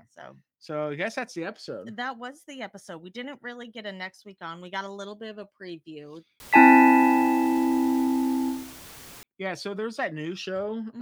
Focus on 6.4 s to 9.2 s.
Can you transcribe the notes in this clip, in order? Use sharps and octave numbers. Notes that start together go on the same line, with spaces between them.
C4 E4 G#5 A5 B6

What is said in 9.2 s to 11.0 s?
Yeah. So there's that new show Mhm.